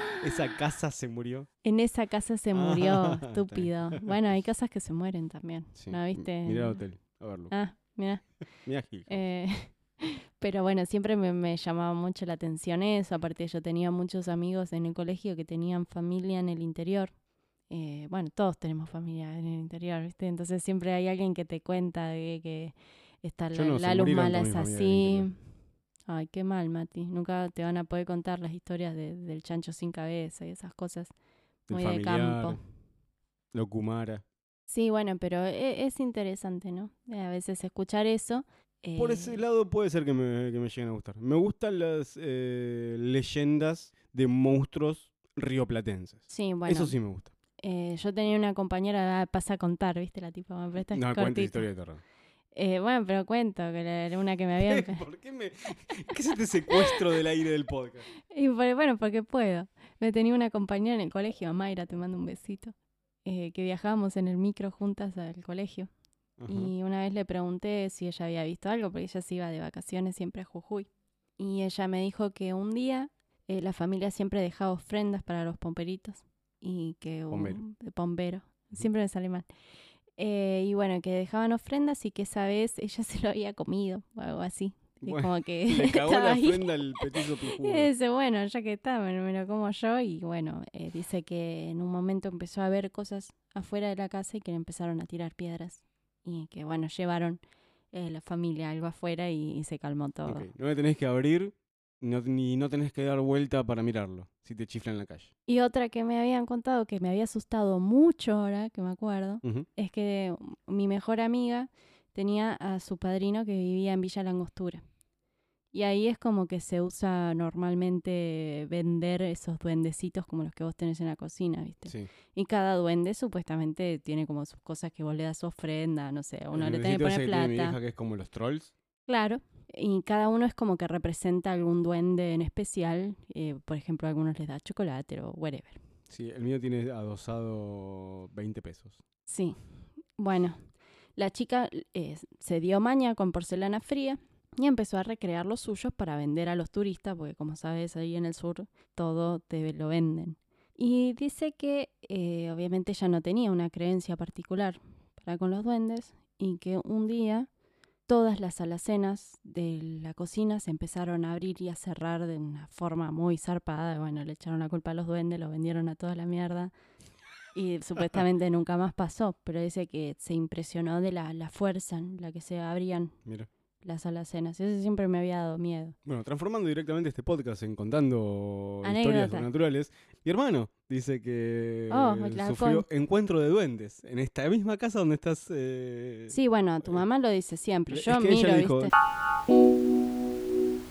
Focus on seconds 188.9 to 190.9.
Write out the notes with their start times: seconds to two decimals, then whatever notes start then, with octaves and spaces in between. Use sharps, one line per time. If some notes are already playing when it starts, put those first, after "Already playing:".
188.93 G#5 A5 C#6 D#6 F6 F#6
189.49 B3 D#4 F#4